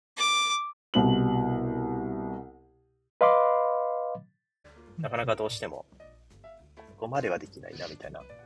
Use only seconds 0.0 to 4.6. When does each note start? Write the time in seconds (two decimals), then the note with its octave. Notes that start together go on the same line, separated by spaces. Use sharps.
0.17 D6
0.94 C2 B2 F#7
3.21 B4 D#5 F5 B5 C6 D6